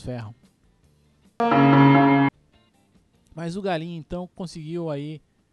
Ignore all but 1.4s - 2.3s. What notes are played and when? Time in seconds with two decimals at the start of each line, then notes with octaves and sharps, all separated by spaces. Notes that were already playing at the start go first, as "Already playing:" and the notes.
Already playing: A#3
1.51 C#3
1.73 C#3
1.95 C#3